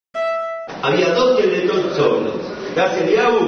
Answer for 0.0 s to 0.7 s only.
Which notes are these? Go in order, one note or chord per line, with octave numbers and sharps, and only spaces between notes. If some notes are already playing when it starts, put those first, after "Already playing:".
E5